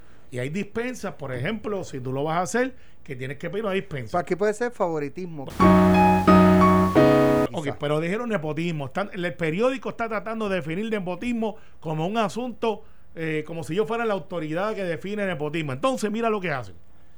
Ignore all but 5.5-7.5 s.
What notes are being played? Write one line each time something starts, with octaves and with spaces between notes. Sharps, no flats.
F#2 F#3 D#4 C#6
G#5
F#2 F#3 D#4 D#6
C#6
C#3 B3 D#4